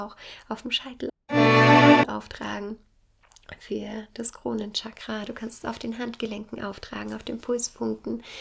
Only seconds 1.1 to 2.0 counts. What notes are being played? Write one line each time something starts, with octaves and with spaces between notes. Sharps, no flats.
B2 A3 D4